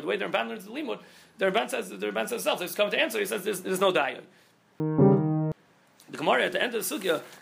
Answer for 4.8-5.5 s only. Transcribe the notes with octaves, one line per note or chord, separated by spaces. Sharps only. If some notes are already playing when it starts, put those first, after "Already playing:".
Already playing: D#3
C#3 G3